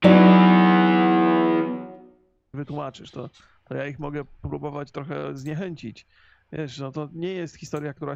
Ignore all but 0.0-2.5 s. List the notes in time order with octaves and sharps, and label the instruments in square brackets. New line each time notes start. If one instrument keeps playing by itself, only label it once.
[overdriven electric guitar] E3 B3 [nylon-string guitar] F#3 D#4 D5